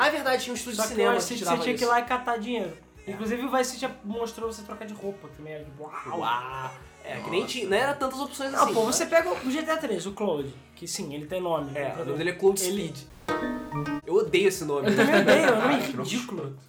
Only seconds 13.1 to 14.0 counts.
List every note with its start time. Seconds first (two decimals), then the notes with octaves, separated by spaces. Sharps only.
13.28 A3 D#4 F4 A#4 B4
13.42 B3 D4 A6
13.72 D3 A#5 D6
13.86 D4 D#4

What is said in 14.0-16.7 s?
Eu odeio esse nome. Eu também odeio, é um nome Ah, que ridículo.